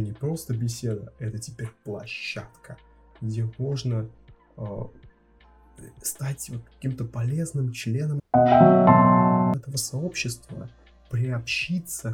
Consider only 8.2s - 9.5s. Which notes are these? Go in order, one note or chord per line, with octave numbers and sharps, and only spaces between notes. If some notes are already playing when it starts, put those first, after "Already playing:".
B2 D#5 F#5
E5 G5
F#3
B2 A5 C6